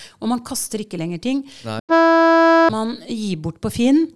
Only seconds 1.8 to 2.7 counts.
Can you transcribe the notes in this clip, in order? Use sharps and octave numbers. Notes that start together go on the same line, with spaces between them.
E4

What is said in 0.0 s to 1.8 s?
Og man kaster ikke lenger ting. Nei.